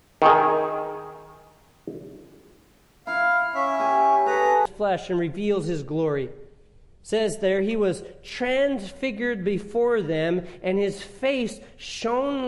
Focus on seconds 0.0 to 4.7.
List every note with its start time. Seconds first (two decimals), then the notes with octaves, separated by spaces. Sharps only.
0.22 D#3 G#4
3.07 E4 F5
3.55 C#4 E5
3.80 G4 G#5
4.26 G#4 A4 B4 A#5